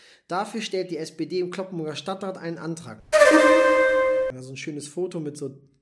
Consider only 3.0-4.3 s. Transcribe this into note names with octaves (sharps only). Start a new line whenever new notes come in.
D#5
D5
C5
D#4
C5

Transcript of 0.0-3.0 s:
Dafür stellt die SPD im Kloppenburger Stadtrat einen Antrag.